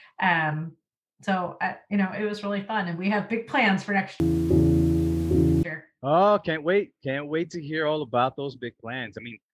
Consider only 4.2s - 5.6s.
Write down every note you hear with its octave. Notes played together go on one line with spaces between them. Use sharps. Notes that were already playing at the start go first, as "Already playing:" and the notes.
Already playing: E2 C#3 E3
E2 C#3 E3
E2 C#3 E3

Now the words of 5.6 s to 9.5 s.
year. Oh, can't wait! Can't wait to hear all about those big plans. I mean,